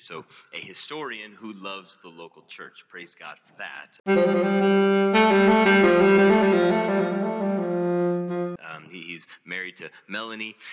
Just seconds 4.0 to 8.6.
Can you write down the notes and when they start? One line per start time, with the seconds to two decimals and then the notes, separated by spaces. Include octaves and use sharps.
4.08 G3
4.16 F3
4.26 G3
4.34 F3
4.43 G3
4.61 G3
5.14 A3
5.31 G3
5.48 A3
5.66 G3
5.83 F3
6.01 G3
6.19 G3
6.30 A3
6.42 G3
6.54 F3
6.71 A3
6.89 G3
7.00 F3
7.12 G3
7.23 A3
7.41 G3
7.58 F3
8.29 F3